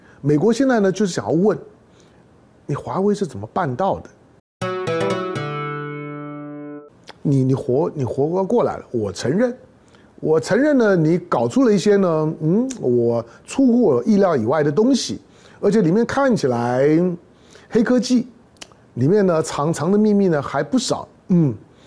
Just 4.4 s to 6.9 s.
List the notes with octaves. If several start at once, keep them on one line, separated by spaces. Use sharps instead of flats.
F#3
E3
G3
F#3
D3